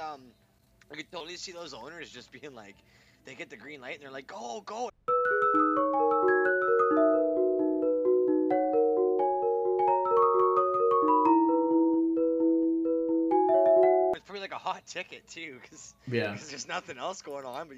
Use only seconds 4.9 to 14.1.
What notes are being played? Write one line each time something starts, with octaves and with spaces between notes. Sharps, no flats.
B4 E6
F#6
G#4
E6
D#4 E6
D#6
C#5 C#6
G#5
A#4
E6
F#4
G#6
C#5 F#6
E6
A#4
D#6
D#4
E5
B4
F#4
D#4
B4
F#4
D#4
C#5 F#5
A#4
F#4
C#5 G#5
A#4
F#4
G#5
C#5 A#5
E6
A#4
C#6
D#6
F#4
C#6
C#5 D#6
D#6
A#4
C#6
D#4
B5
E4 A#5
B4
E4
E4
B4
E4
E4
B4
E4
F#4 G#5
E5
C#5
E5
F#4
F#5